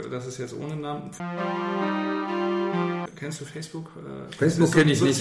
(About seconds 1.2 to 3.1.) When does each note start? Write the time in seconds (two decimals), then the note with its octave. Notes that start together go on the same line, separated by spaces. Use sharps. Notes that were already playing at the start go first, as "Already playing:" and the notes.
Already playing: F3
1.37 G3 F4
1.81 G3 D#4
2.26 G3 F4
2.72 F3 G4